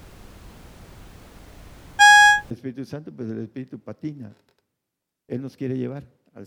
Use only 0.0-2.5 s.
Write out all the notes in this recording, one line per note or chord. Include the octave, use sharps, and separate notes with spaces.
G#5